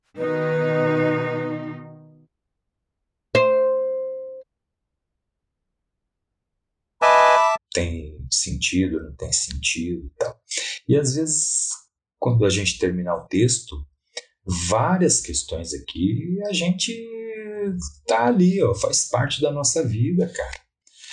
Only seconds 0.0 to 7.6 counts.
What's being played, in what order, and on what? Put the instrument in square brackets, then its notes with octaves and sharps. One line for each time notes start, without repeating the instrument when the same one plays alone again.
[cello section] B2 D#3 D#4 [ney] B4
[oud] C5
[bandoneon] B4 D#5 G#5 [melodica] E5 A5 D6 [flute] B5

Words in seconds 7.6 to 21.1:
tem sentido, não tem sentido e tal. E às vezes quando a gente terminar o texto, várias questões aqui a gente tá ali, ó, faz parte da nossa vida, cara.